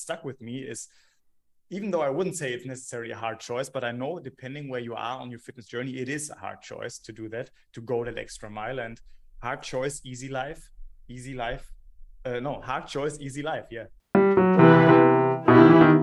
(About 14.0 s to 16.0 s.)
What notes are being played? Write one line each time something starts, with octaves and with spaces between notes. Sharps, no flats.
G3
F#3
C3 E3 B3 E4 B4
C3
C3
B2 B3 E4 G4
D#3
E3
D#3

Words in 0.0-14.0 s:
stuck with me, is even though I wouldn't say it's necessarily a hard choice, but I know depending where you are on your fitness journey, it is a hard choice to do that, to go that extra mile. And hard choice, easy life, easy life, uh, no hard choice easy life. Yeah.